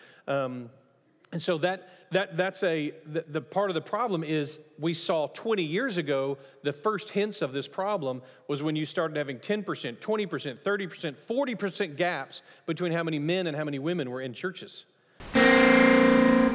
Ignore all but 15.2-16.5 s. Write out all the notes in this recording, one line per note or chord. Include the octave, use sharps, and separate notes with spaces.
A#3 C4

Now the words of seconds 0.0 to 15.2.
um, And so that, that, that's a, the, the, part of the problem is we saw 20 years ago, the first hints of this problem was when you started having 10%, 20%, 30%, 40% gaps between how many men and how many women were in churches.